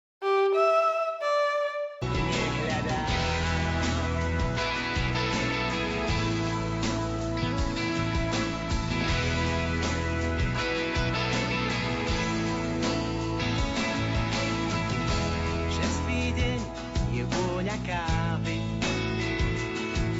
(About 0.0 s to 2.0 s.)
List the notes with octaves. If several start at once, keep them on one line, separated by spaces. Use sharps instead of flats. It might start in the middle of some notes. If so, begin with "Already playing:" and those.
G4
E5
D5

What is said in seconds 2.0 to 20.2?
kávy.